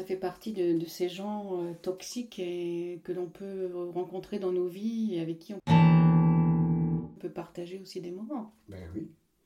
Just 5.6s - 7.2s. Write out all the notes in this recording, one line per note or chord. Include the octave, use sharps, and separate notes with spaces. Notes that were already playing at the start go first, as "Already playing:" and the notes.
D#2 B2 D3 E3 A5 A#5